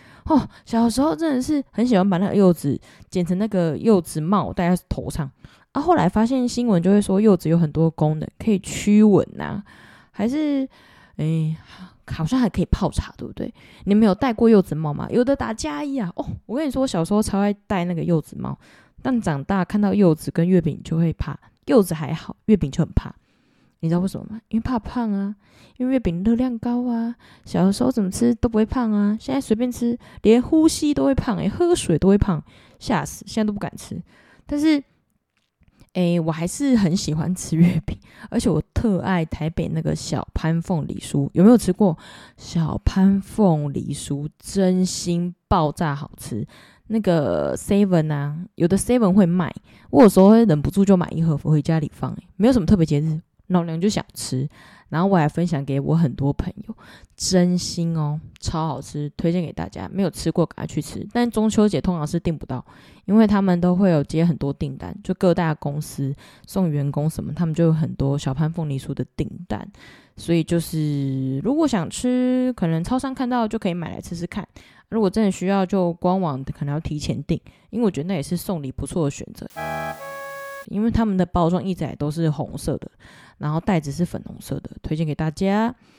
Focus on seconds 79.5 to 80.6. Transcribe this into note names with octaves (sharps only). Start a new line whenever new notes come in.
D#2 D#3 E5 G5 G#5
C#5